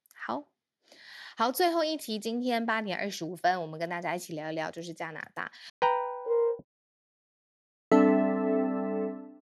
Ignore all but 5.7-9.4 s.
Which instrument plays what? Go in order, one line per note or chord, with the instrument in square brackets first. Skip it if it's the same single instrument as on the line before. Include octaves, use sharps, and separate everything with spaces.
[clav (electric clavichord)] B4 G5 A#5
[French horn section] A#4 C5
[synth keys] G3 C4 D4 A4 E5